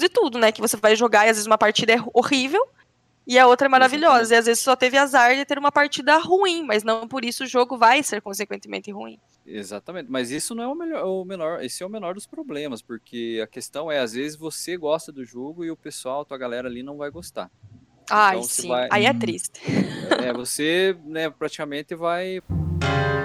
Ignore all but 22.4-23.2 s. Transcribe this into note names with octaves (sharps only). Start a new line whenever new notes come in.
F2 D#3 F3
C#3 G3 C5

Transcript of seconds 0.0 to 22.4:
de tudo, né, que você vai jogar e às vezes uma partida é horrível e a outra é maravilhosa. E às vezes só teve azar de ter uma partida ruim, mas não por isso o jogo vai ser consequentemente ruim. Exatamente, mas isso não é o melhor, o menor, esse é o menor dos problemas, porque a questão é, às vezes você gosta do jogo e o pessoal, a tua galera ali não vai gostar. Ai, Então, você sim. vai- Aí é Hum. triste. É, você, né, praticamente vai,